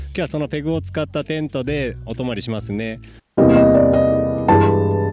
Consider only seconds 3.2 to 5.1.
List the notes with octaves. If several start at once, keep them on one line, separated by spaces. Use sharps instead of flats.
E2 C3 E3 G3 A#3 D#5
D#5
D5
D#5
G2 E3 G#3 A5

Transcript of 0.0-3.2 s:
今日はそのペグを使ったテントでお泊まりしますね。